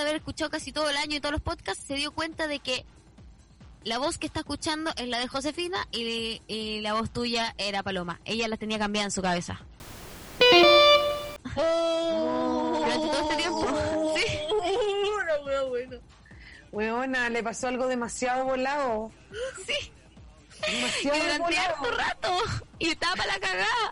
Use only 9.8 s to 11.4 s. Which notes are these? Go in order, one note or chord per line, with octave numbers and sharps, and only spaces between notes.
B4
F4
D5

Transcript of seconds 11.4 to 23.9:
Durante todo este tiempo. Sí. Una wea buena. Weona, le pasó algo demasiado volado. Sí. Demasiado Y durante volado. harto rato. Y estaba para la cagada,